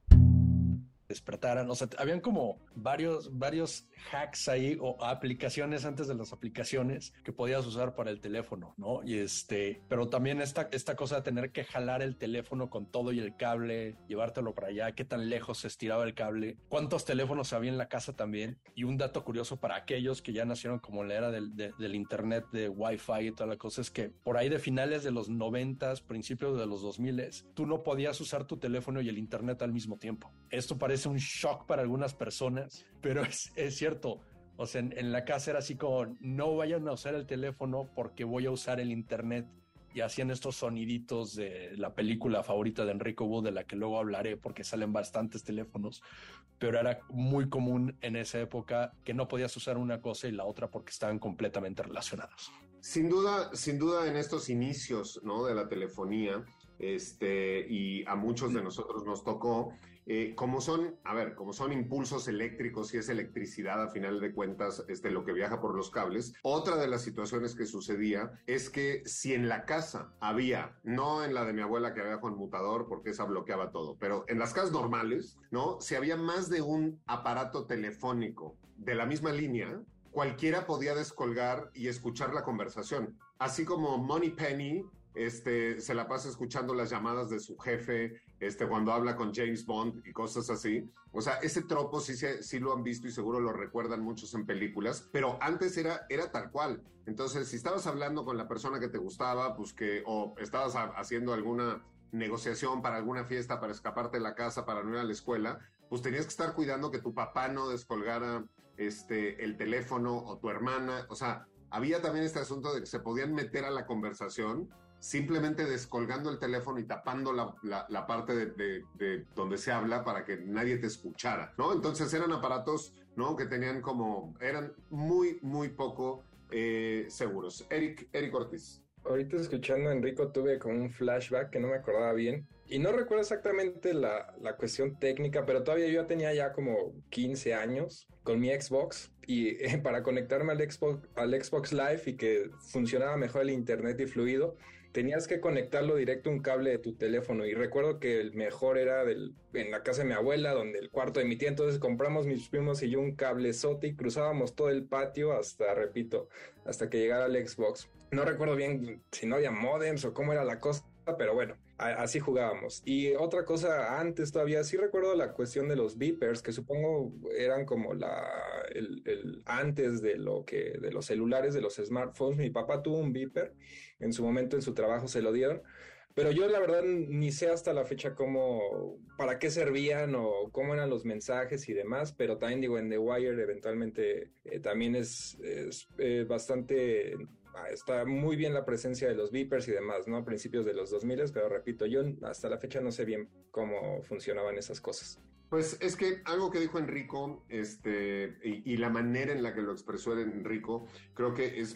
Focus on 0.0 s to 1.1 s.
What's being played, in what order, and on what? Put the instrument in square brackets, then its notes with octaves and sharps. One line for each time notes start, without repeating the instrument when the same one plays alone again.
[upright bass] F2 B2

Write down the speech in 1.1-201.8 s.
despertaran. O sea, habían como varios, varios hacks ahí o aplicaciones antes de las aplicaciones que podías usar para el teléfono, ¿no? Y este, pero también esta, esta cosa de tener que jalar el teléfono con todo y el cable, llevártelo para allá, qué tan lejos se estiraba el cable, cuántos teléfonos había en la casa también. Y un dato curioso para aquellos que ya nacieron como la era del, del internet, de Wi-Fi y toda la cosa, es que por ahí de finales de los noventas, principios de los 2000 tú no podías usar tu teléfono y el internet al mismo tiempo. Esto parece un shock para algunas personas, pero es, cierto. O sea, en, en, la casa era así como, no vayan a usar el teléfono porque voy a usar el internet y hacían estos soniditos de la película favorita de Enrico Wood, de la que luego hablaré porque salen bastantes teléfonos, pero era muy común en esa época que no podías usar una cosa y la otra porque estaban completamente relacionados. Sin duda, sin duda en estos inicios ¿no? de la telefonía, este, y a muchos de nosotros nos tocó, eh, como son, a ver, como son impulsos eléctricos y es electricidad a final de cuentas, este, lo que viaja por los cables, otra de las situaciones que sucedía es que si en la casa había, no en la de mi abuela que había conmutador porque esa bloqueaba todo, pero en las casas normales, ¿no? Si había más de un aparato telefónico de la misma línea, cualquiera podía descolgar y escuchar la conversación. Así como Money Penny este, se la pasa escuchando las llamadas de su jefe, este, cuando habla con James Bond y cosas así. O sea, ese tropo sí, sí lo han visto y seguro lo recuerdan muchos en películas, pero antes era, era tal cual. Entonces, si estabas hablando con la persona que te gustaba, pues que, o estabas haciendo alguna negociación para alguna fiesta, para escaparte de la casa, para no ir a la escuela, pues tenías que estar cuidando que tu papá no descolgara este, el teléfono o tu hermana. O sea, había también este asunto de que se podían meter a la conversación simplemente descolgando el teléfono y tapando la, parte de, donde se habla para que nadie te escuchara, ¿no? Entonces eran aparatos, ¿no? Que tenían como, eran muy, muy poco eh, seguros. Eric, Eric Ortiz. Ahorita escuchando a Enrico tuve como un flashback que no me acordaba bien. Y no recuerdo exactamente la, la, cuestión técnica, pero todavía yo tenía ya como 15 años con mi Xbox y para conectarme al Xbox, al Xbox Live y que funcionaba mejor el internet y fluido, tenías que conectarlo directo a un cable de tu teléfono. Y recuerdo que el mejor era del, en la casa de mi abuela, donde el cuarto de mi tía. Entonces compramos mis primos y yo un cable sote y cruzábamos todo el patio hasta, repito, hasta que llegara el Xbox. No recuerdo bien si no había modems o cómo era la cosa, pero bueno, así jugábamos. Y otra cosa, antes todavía, sí recuerdo la cuestión de los beepers, que supongo eran como la, antes de lo que, de los celulares, de los smartphones. Mi papá tuvo un beeper, en su momento en su trabajo se lo dieron. Pero yo la verdad ni sé hasta la fecha cómo, para qué servían o cómo eran los mensajes y demás, pero también digo, en The Wire eventualmente eh, también es, es eh, bastante está muy bien la presencia de los beepers y demás, ¿no? A principios de los 2000, pero repito, yo hasta la fecha no sé bien cómo funcionaban esas cosas. Pues es que algo que dijo Enrico, este, y, la manera en la que lo expresó Enrico, creo que es